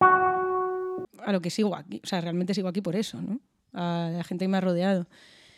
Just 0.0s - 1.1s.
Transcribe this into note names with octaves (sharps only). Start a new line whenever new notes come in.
F#4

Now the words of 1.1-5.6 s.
a lo que sigo aquí o sea realmente sigo aquí por eso ¿no? a la gente que me ha rodeado